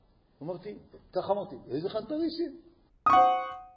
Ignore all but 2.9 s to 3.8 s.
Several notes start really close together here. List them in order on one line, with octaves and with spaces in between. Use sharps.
D#6 C#6 F#5 C5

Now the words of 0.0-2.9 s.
אמרתי, ככה אמרתי, איזה חנטרישים.